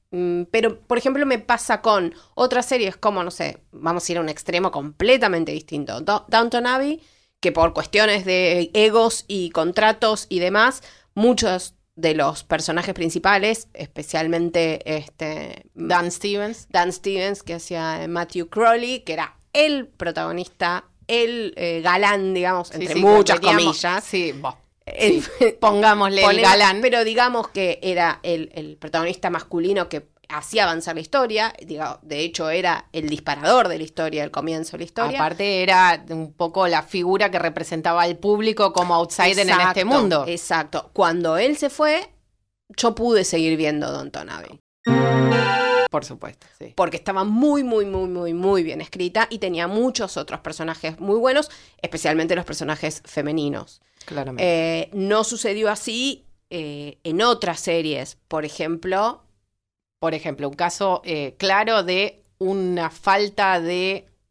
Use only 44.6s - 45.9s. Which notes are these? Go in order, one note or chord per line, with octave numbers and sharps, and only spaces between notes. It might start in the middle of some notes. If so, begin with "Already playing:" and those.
C3 A#3 A#6
B4 G5 A5 F6